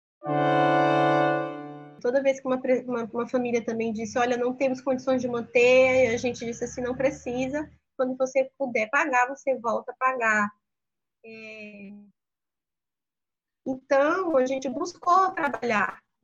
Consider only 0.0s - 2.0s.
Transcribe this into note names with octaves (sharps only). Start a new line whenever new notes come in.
D3 C#4 E4 C5 D5 F#5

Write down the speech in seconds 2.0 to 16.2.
Toda vez que uma, uma, uma, família também disse, olha, não temos condições de manter, a gente disse assim, não precisa, quando você puder pagar, você volta a pagar. É... Então, a gente buscou trabalhar,